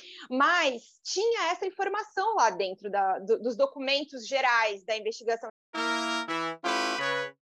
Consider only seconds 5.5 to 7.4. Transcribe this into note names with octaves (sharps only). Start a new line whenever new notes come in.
A#3 E4 A#4
E3 E4
A3 C#4 E4 F4 G4 B4
C#3 B4 C#5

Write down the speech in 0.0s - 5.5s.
Mas tinha essa informação lá dentro da, do, dos documentos gerais da investigação.